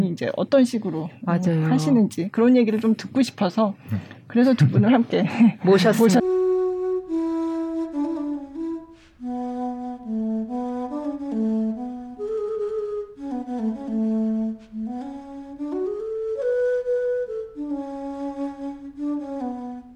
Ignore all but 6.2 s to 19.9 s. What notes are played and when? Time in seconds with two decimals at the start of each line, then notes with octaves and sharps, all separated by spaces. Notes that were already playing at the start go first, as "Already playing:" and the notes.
Already playing: F#4
7.07 E4
7.92 D4
8.05 E4
8.17 D4
8.35 C#4
8.55 E4
9.20 B3
10.04 A3
10.47 B3
10.90 D4
11.05 C#4
11.18 C#4
11.32 A3
11.75 B3
12.18 G#4
12.28 A4
12.37 G#4
12.48 A4
12.58 G#4
12.69 A4
12.79 G#4
13.17 C#4
13.31 B3
13.46 B3
13.59 A3
13.73 C#4
13.88 A3
14.72 A3
14.87 B3
15.01 C#4
15.57 D4
15.72 F#4
15.86 G#4
16.00 A4
16.37 C#5
16.42 B4
16.85 B4
17.28 A4
17.56 D4
17.71 C#4
18.97 D4
19.18 C#4
19.41 B3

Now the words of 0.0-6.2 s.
이제 어떤 식으로 맞아요. 하시는지 그런 얘기를 좀 듣고 싶어서 그래서 두 분을 함께 모셨습니다.